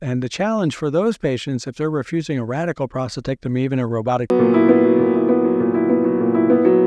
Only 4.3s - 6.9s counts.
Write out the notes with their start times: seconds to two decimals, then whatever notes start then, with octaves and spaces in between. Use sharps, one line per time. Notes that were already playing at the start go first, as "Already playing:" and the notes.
Already playing: F#3 B3
4.39 A#2
4.54 E4
4.69 B3
4.84 F#3
4.99 A#2
5.15 E4
5.29 B3
5.44 F#3
5.60 A#2
5.74 E4
5.89 B3
6.04 F#3
6.20 A#2
6.34 E4
6.50 B3
6.65 F#3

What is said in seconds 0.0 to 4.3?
And the challenge for those patients, if they're refusing a radical prostatectomy, even a robotic